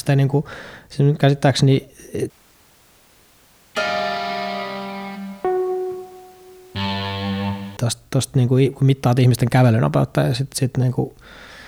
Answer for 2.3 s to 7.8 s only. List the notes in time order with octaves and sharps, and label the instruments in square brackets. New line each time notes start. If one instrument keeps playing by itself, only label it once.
[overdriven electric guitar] G3 G#4 [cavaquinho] D5 D#5 F5
[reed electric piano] F#4
[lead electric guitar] G2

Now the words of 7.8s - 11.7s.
tuosta niin kuin, kun mittaat ihmisten kävelynopeutta ja sitten sit, niin kuin,